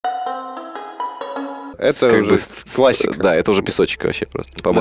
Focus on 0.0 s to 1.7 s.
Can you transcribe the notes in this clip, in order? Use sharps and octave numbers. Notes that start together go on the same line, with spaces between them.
F#5
C4
E4
G#4
B5
C#5
C#4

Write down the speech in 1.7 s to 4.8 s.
как бы классика. Да, это уже песочек вообще просто по Да.